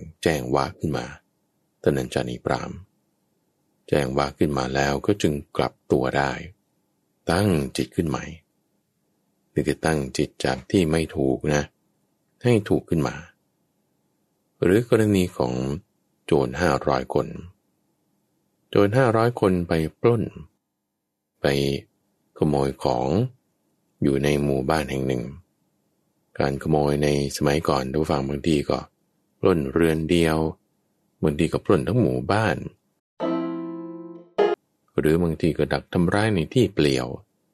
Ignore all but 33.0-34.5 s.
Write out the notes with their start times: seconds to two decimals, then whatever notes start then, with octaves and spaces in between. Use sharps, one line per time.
33.20 F3 A3 C4 E4
34.38 F4 G#4